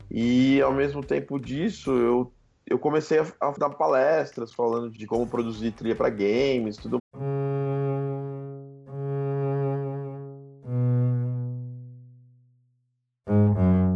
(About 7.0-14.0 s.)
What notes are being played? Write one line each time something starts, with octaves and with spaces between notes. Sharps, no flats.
C#3
C#3
B2
G#2
F#2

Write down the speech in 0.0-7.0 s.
E ao mesmo tempo disso, eu, eu comecei a, a dar palestras falando de como produzir trilha para games e tudo